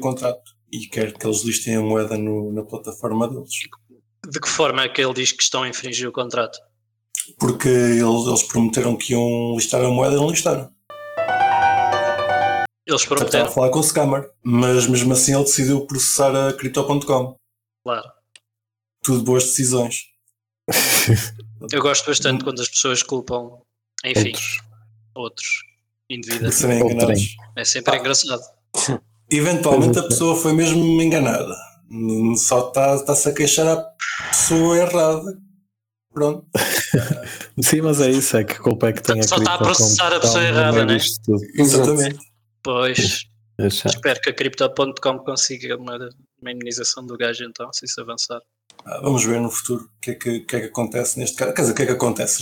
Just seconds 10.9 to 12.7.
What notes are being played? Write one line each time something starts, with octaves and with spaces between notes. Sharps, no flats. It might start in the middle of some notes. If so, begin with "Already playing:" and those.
Already playing: D5
E5
F#5
G5
A#5
G5
F#5
D5
D5
D5
F#5
G5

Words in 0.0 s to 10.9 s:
contrato e quer que eles listem a moeda no, na plataforma deles. De que forma é que ele diz que estão a infringir o contrato? Porque eles, eles prometeram que iam listar a moeda e não listaram.